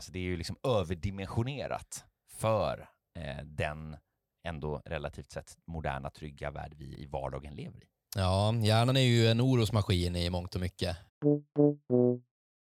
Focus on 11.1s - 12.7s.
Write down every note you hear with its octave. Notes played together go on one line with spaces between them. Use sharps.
D3
D3
B2